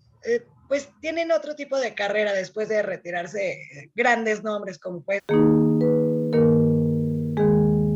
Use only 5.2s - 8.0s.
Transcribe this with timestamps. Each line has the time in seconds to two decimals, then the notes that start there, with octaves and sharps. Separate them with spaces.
5.29 D#3 A#3 D#4 G#4
5.81 B4
6.33 G2 D#3 A#3 A#4
7.37 D#2 D#3 G#3 G#4